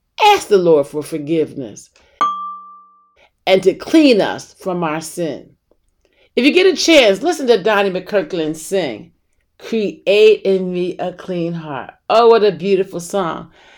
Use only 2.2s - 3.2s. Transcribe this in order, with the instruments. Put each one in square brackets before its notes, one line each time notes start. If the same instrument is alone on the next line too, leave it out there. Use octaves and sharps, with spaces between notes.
[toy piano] D6